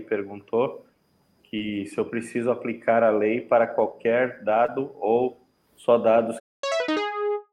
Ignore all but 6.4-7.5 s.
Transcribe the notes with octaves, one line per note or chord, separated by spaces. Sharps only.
C#5
E5
B4
D#4
G#4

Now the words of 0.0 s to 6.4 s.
perguntou que se eu preciso aplicar a lei para qualquer dado ou só dados